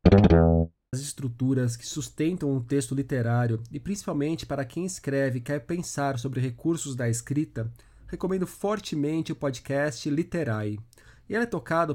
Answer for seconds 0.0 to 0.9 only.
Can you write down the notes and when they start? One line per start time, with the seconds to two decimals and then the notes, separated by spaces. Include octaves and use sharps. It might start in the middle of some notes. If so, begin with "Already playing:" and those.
0.06 F2
0.12 G2
0.18 G#2
0.24 F2
0.30 E2